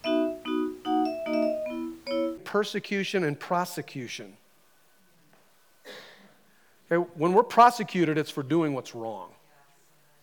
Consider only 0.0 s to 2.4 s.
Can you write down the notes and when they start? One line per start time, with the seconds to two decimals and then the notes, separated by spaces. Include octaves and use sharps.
0.04 B3 D#4 F#4 E5
0.45 B3 D#4 F#4
0.85 A#3 D#4 F#4 F#5
1.05 E5
1.26 A#3 D#4 F#4 D#5
1.33 E5
1.42 D#5
1.66 B3 E4
2.07 B3 E4 C#5